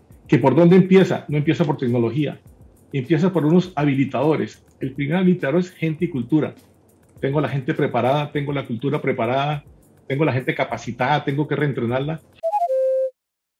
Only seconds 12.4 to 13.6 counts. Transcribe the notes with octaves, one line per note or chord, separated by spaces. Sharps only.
E5
G#5
F5
C5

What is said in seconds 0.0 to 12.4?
que por dónde empieza, no empieza por tecnología, empieza por unos habilitadores. El primer habilitador es gente y cultura. Tengo la gente preparada, tengo la cultura preparada, tengo la gente capacitada, tengo que reentrenarla